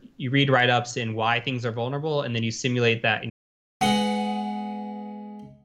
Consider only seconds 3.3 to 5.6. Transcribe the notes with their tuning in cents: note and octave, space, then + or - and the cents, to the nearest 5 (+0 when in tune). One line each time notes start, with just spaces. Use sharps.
G#3 +10 B3 +25 F#5 +0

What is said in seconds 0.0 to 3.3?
You read write ups in why things are vulnerable, and then you simulate that in